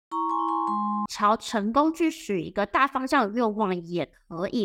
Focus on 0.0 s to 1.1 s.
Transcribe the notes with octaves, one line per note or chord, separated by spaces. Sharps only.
E4 A#5 C#6
G#5 C6
E4
G#5 C6
G#3 G#5 C6